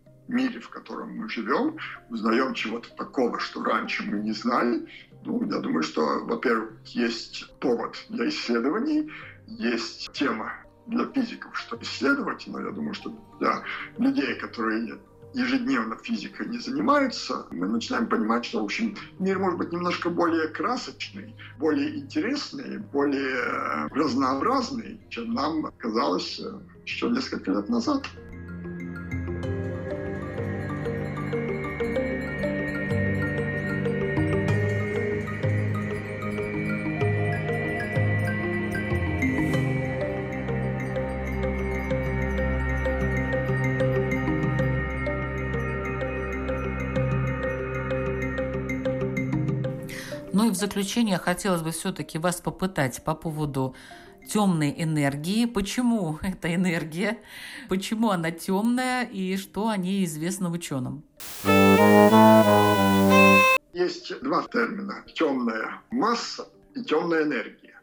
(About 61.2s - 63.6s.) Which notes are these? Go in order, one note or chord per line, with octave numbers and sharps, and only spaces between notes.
G2 G3 A4
G#2 G#3 A#4
A2 A3 B4
G#2 G#3
G2 G3
C5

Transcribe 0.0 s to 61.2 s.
мире, в котором мы живем, узнаем чего-то такого, что раньше мы не знали, ну, я думаю, что, во-первых, есть повод для исследований, есть тема для физиков, что исследовать, но я думаю, что для людей, которые ежедневно физикой не занимаются, мы начинаем понимать, что, в общем, мир может быть немножко более красочный, более интересный, более разнообразный, чем нам казалось э, еще несколько лет назад. В заключение хотелось бы все-таки вас попытать по поводу темной энергии. Почему эта энергия? Почему она темная и что о ней известно ученым?